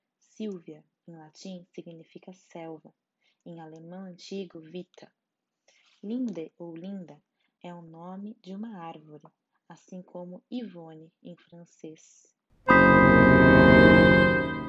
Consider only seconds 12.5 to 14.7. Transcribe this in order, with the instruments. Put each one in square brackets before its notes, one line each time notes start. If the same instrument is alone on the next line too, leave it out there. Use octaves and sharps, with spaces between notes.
[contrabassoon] F#1 [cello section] D#2 C3 D#3 [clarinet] C5 [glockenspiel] B5 D#6 B6